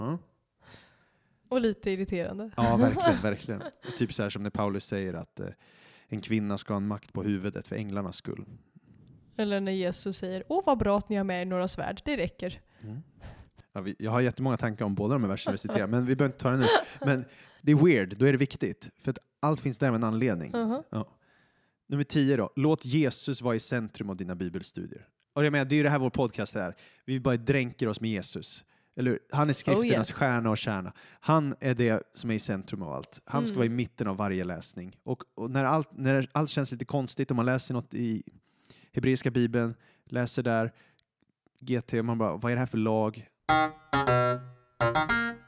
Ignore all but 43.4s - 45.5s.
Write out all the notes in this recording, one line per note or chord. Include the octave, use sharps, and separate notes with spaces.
D#3
C#3
B2
A#2
D#3
A#3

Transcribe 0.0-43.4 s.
Och lite irriterande. Ja, verkligen. verkligen. Typ så här som när Paulus säger att eh, en kvinna ska ha en makt på huvudet för änglarnas skull. Eller när Jesus säger Åh vad bra att ni har med er några svärd, det räcker. Ja, vi, jag har jättemånga tankar om båda de här verserna vi citerar, men vi behöver inte ta det nu. Men det är weird, då är det viktigt. För att allt finns där med en anledning. Mhm. Ja. Nummer tio då. Låt Jesus vara i centrum av dina bibelstudier. Och jag menar, det är ju det här vår podcast är. Vi bara dränker oss med Jesus. Eller hur? Han är skrifternas stjärna och kärna. Han är det som är i centrum av allt. Han ska Mm. vara i mitten av varje läsning. Och, och när, allt, när allt känns lite konstigt, om man läser något i hebreiska bibeln, läser där GT, man bara, vad är det här för lag?